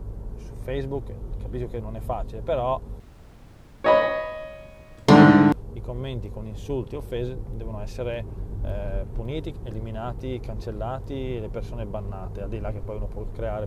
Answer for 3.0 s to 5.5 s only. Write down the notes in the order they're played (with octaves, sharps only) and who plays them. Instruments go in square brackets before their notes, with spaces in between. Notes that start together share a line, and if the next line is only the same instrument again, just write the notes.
[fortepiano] C#5 D#5 B5
[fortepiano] C2 G#2 [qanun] D3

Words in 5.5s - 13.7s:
i commenti con insulti e offese devono essere eh, puniti, eliminati, cancellati, le persone bannate, al di là che poi uno può creare